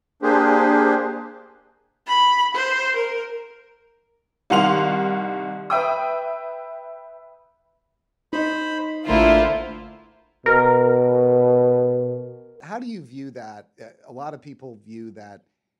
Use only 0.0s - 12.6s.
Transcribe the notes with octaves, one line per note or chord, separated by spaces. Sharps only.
A#3 D4 G4 G#4 C5
B5
C5
A#4
C2 D#3 F5 F#5 C6 F7
B4 E5 G5 D#6
D#4 C5 D#5 B5
A1 D3 A3 A#3 E4 F4 C5 A#5
B2 A#4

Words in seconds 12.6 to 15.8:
How do you view that? A lot of people view that